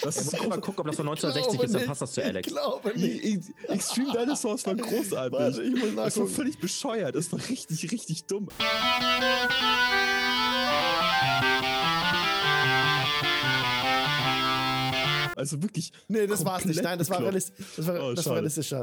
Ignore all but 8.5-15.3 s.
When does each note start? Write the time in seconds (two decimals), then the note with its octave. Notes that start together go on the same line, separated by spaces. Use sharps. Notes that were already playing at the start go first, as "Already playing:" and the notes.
8.60 A3 D5
8.80 B3 E5
9.00 B3 E5
9.20 B3 C5
9.40 B4
9.50 C4
9.61 B3 A4
9.76 B4
9.91 G4
10.06 G4
10.21 G4
10.37 A4
10.52 C5
10.66 D3 D5
10.81 E3 C5
10.96 E5
11.02 F3
11.11 G5
11.22 C3
11.27 F5
11.42 C3 G4
11.62 C3
11.82 E3 E4
12.02 F3 D4
12.13 F3
12.22 G3 E4
12.42 D3 G4
12.63 C3
12.82 D3
12.97 C3
13.03 D3
13.22 D3 F4
13.43 C3 D4
13.62 B2 B3
13.83 C3 C4
14.03 D3 D4
14.18 B2
14.23 C3 E4
14.92 C3
15.03 D3 F4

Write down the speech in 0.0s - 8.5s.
Das Ich ist muss mal gucken, ob das von 1960 Glaube ist, dann nicht. passt das zu Alex. Ich glaube nicht. Extreme Dinosaurs war großartig. Warte, ich muss das war völlig bescheuert. Das war richtig, richtig dumm.